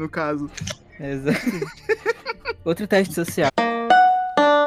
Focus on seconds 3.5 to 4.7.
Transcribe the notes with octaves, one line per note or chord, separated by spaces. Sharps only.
A#3
F#5
D4